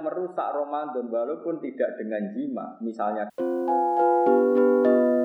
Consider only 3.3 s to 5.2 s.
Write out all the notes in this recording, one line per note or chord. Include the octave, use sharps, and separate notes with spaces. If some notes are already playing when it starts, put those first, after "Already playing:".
C4 F4 C5
F4 B4 F5 G#5
F4 B4 F5 G#5
B3 D4 G4 B4
B3 D4 G4 B4
B3 F4 B4 D#5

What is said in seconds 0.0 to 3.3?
merusak Ramadan walaupun tidak dengan jima, misalnya